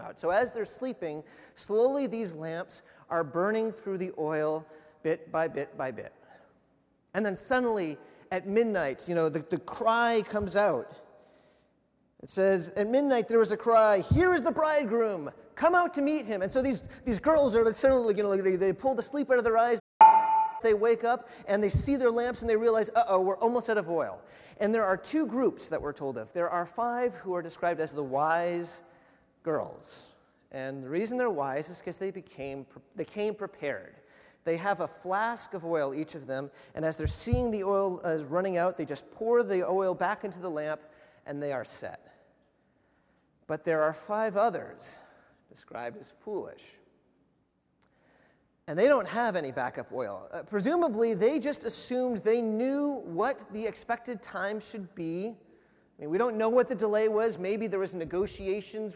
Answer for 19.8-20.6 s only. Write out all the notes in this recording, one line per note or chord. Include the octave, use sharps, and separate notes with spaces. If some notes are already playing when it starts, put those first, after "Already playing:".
A5